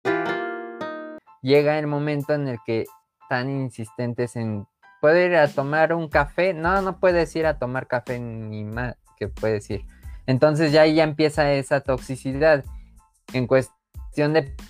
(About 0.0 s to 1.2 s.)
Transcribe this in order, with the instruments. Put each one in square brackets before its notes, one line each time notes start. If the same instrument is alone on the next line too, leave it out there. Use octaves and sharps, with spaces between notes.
[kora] E3 F4 G4 B4
A#3 F4
D#4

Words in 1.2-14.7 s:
llega el momento en el que están insistentes en, ¿puedo ir a tomar un café? No, no puedes ir a tomar café ni más, que puedes ir. Entonces ya ahí ya empieza esa toxicidad en cuestión de